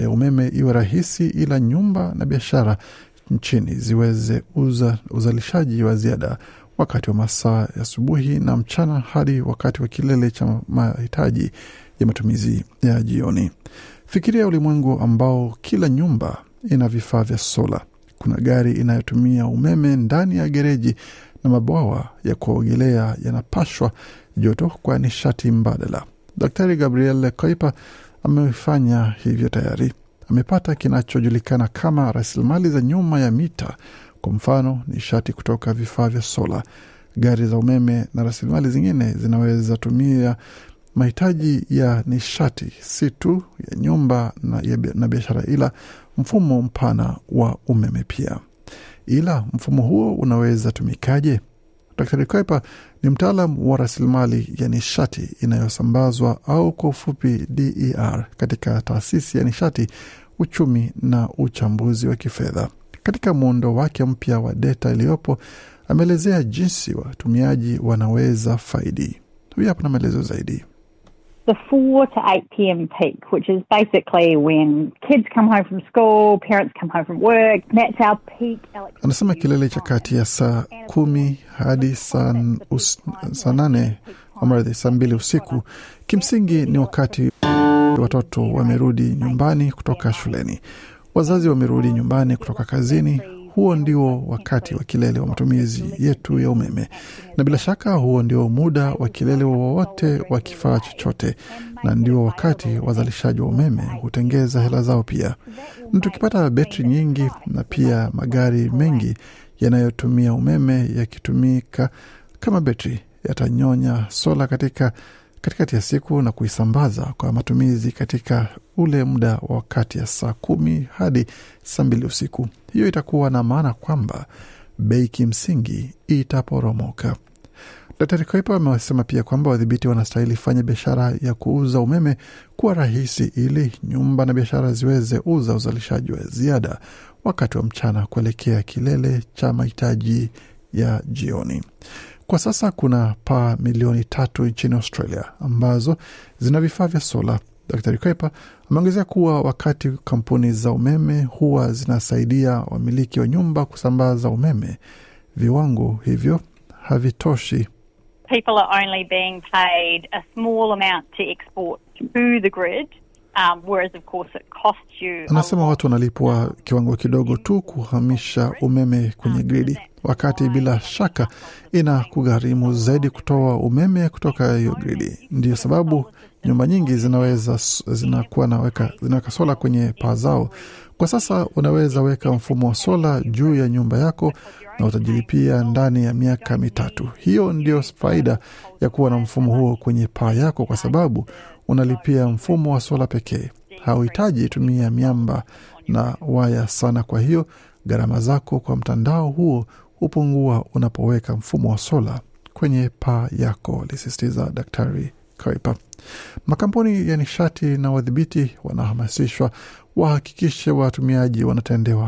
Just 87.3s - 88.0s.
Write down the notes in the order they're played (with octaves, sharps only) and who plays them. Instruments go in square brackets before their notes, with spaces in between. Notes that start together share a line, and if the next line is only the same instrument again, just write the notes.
[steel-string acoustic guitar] D3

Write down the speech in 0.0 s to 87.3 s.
ya umeme iwe rahisi, ila nyumba na biashara nchini ziweze uza uzalishaji wa ziada wakati wa masaa ya asubuhi na mchana hadi wakati wa kilele cha mahitaji ya matumizi ya jioni. Fikiria ulimwengu ambao kila nyumba ina vifaa vya sola. Kuna gari inayotumia umeme ndani ya gereji na mabwawa ya kuogelea yanapashwa joto kwa nishati mbadala. Daktari Gabriel Kuiper amefanya hivyo tayari. Amepata kinachojulikana kama rasilimali za nyuma ya mita, kwa mfano nishati kutoka vifaa vya sola. Gari za umeme na rasilimali zingine zinaweza tumia mahitaji ya nishati si tu ya nyumba na, na biashara, ila mfumo mpana wa umeme pia. Ila mfumo huo unaweza tumikaje? Dr. Kuiper ni mtaalam wa rasilimali ya nishati inayosambazwa au kwa ufupi DER katika taasisi ya nishati, uchumi na uchambuzi wa kifedha. Katika muundo wake mpya wa deta iliyopo, ameelezea jinsi watumiaji wanaweza faidi. Huyu hapa na maelezo zaidi. The 4 to 8 p.m. peak, which is basically when kids come home from school, parents come home from work. That's our peak electricity. Anasema kilele cha kati ya saa kumi hadi saa saa nane amradhi, saa mbili usiku kimsingi ni wakati